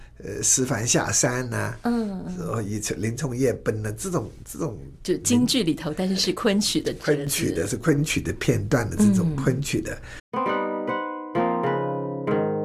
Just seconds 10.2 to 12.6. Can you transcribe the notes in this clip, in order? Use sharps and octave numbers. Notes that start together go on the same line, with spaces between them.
B3 C4
G3 D#4 B4 F#5
B4 C5 F#5
F3 A#3 C4 D#4
C#3 B4
G#2 D#3